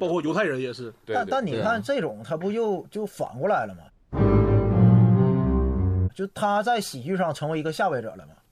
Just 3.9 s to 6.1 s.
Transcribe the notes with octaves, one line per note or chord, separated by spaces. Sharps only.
G#1 A2 D3 G3
G2 A#2 F3 F#3
C3
C2
F#2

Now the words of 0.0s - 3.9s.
包括犹太人也是，对对但但你看这种，他不就就反过来了吗？